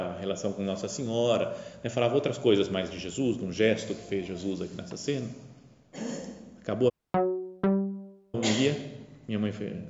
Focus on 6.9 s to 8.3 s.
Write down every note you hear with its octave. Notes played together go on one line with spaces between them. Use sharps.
F#3
G3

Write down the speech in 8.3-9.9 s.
a homilia, minha mãe foi,